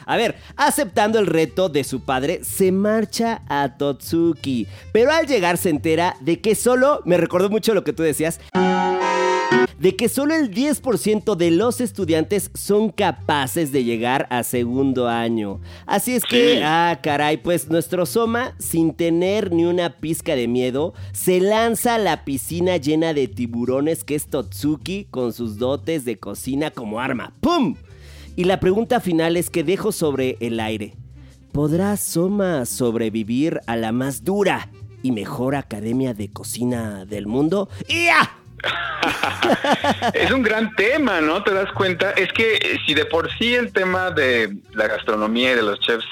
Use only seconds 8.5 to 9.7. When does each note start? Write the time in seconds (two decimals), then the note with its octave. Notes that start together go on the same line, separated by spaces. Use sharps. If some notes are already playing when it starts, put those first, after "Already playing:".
8.55 F#3 C#4 F#5 G5
9.01 E4 G#4 C5 A#5
9.51 B3 F#4